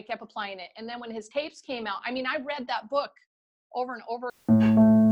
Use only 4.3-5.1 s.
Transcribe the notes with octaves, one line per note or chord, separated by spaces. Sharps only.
A2
A3